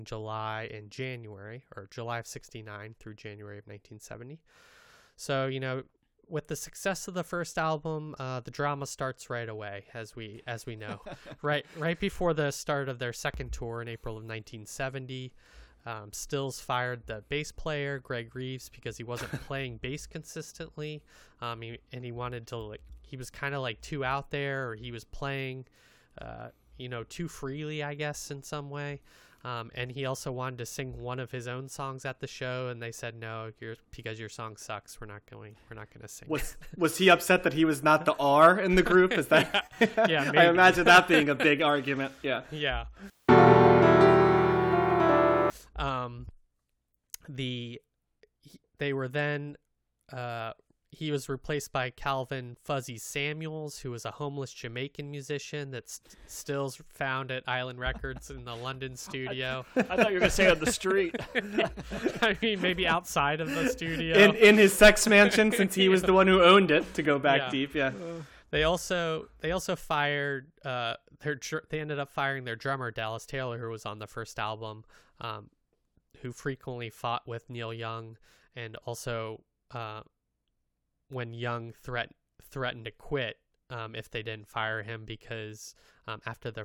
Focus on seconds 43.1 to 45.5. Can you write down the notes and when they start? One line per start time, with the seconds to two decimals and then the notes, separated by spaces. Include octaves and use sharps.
43.28 E2 B2 G3 A4
43.38 F4
43.47 G4
43.64 F4
43.82 E4
44.01 G4
44.72 F4
44.90 F4
45.00 E4
45.09 D4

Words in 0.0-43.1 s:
July and January, or July of 69 through January of 1970. So, you know, with the success of the first album, uh, the drama starts right away, as we as we know. right right before the start of their second tour in April of 1970. Um, Stills fired the bass player Greg Reeves because he wasn't playing bass consistently, um, he, and he wanted to like he was kind of like too out there, or he was playing, uh, you know, too freely, I guess, in some way. Um, and he also wanted to sing one of his own songs at the show, and they said no, you're, because your song sucks. We're not going. We're not going to sing. Was was he upset that he was not the R in the group? Is that? Yeah, I imagine that being a big argument. Yeah. yeah.